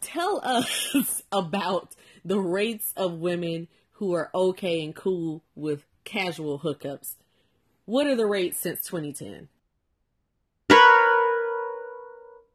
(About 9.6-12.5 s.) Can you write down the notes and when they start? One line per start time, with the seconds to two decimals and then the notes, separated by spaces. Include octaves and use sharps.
10.70 A#4 B4 C#5